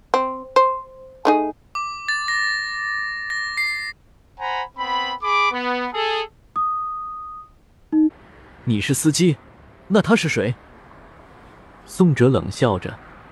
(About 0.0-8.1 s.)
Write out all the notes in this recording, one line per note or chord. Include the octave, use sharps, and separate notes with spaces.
C4
C5
A3 D#4 G#4
D6
A6
A#6
A#6
C7
C5 F#5 G#5 A#5 B5
B3 C4 B5
G#4 B5 D6
B3
G#4 A4
D#6
D#4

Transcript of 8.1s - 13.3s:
你是司机，那他是谁？宋哲冷笑着，